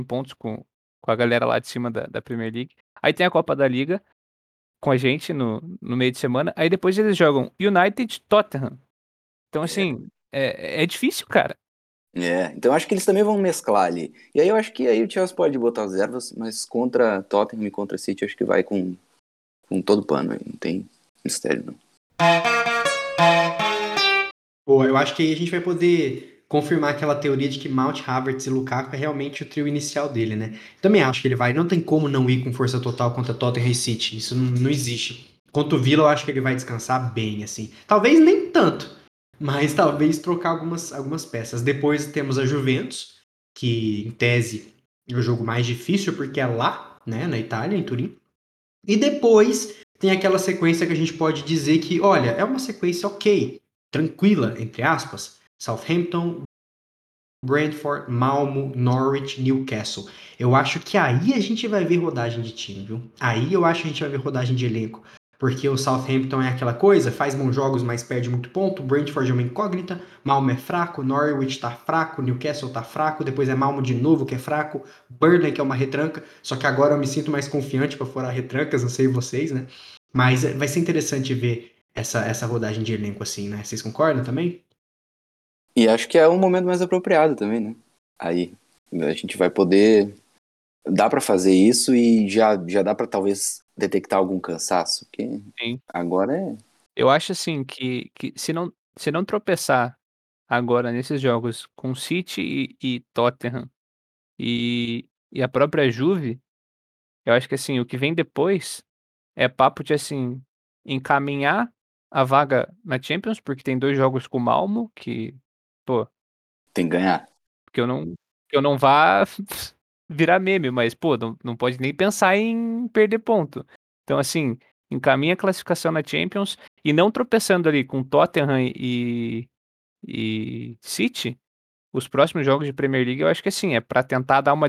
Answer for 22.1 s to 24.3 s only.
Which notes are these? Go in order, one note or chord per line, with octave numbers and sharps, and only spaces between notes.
E3
A#3
A#3
C#5
E3
G#3
G4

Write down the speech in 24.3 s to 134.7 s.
Pô, eu acho que aí a gente vai poder confirmar aquela teoria de que Mount, Havertz e Lukaku é realmente o trio inicial dele, né? Também acho que ele vai, não tem como não ir com força total contra Tottenham e City, isso não, não existe. Contra o Villa eu acho que ele vai descansar bem, assim. Talvez nem tanto, mas talvez trocar algumas, algumas peças. Depois temos a Juventus, que em tese o jogo mais difícil, porque é lá, né, na Itália, em Turim. E depois tem aquela sequência que a gente pode dizer que, olha, é uma sequência ok, tranquila, entre aspas. Southampton, Brentford, Malmo, Norwich, Newcastle. Eu acho que aí a gente vai ver rodagem de time, viu? Aí eu acho que a gente vai ver rodagem de elenco. Porque o Southampton é aquela coisa, faz bons jogos, mas perde muito ponto. Brentford é uma incógnita. Malmo é fraco, Norwich tá fraco, Newcastle tá fraco. Depois é Malmo de novo que é fraco. Burnley que é uma retranca. Só que agora eu me sinto mais confiante para furar retrancas, não sei vocês, né? Mas vai ser interessante ver essa, essa rodagem de elenco assim, né? Vocês concordam também? E acho que é um momento mais apropriado também, né? Aí a gente vai poder. Dá para fazer isso e já, já dá para talvez detectar algum cansaço. Que Sim. agora é. Eu acho assim que, que se, não, se não tropeçar agora nesses jogos com City e, e Tottenham e, e a própria Juve, eu acho que assim, o que vem depois é papo de assim encaminhar a vaga na Champions, porque tem dois jogos com o Malmo, que, pô, Tem que ganhar. que eu não, que eu não vá virar meme, mas, pô, não, não pode nem pensar em perder ponto. Então, assim, encaminha a classificação na Champions e não tropeçando ali com Tottenham e, e City, os próximos jogos de Premier League, eu acho que assim, é pra tentar dar uma